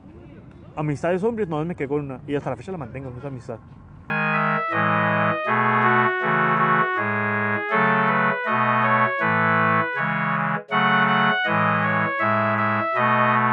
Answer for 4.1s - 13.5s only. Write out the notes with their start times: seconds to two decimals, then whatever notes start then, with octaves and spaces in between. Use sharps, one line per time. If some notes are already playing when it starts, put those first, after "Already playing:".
Already playing: D#3 G#3 G#5
4.34 E5
4.70 A2 E3 G#3 D#5
5.46 B2 A3 G#4
5.83 F#4
6.21 C#3 E3 A3
6.58 F#4
6.95 A2 G#3 G#4
7.70 C#3 F#3 A3 A4
8.08 B4
8.45 B2 A3 D#5
8.82 C#5
9.20 A2 E3 A3 B4
9.95 C#3 E3 G#3 C#5
10.70 C#3 F#3 A3 F#5
11.07 F#5
11.45 A2 E3 G#3 D#5
11.83 C#5
12.19 A2 G#3 E5
12.58 E5
12.94 B2 A3 D#5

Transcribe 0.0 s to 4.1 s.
amistades hombres, no me quedé con una. Y hasta la fecha la mantengo, esa amistad.